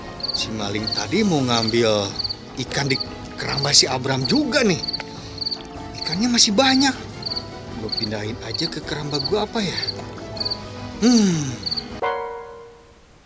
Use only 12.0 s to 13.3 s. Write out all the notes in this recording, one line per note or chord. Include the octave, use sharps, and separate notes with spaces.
A#4 C#5 D5 F#5 B5 C6